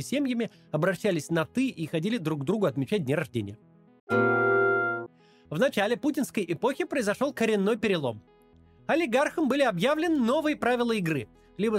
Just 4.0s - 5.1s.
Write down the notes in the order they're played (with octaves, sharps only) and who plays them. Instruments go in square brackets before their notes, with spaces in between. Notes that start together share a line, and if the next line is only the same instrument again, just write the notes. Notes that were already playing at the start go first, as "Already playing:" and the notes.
[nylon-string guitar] A#2 B3 C4 [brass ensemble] G4 [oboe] F5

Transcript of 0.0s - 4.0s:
семьями, обращались на «ты» и ходили друг к другу отмечать дни рождения.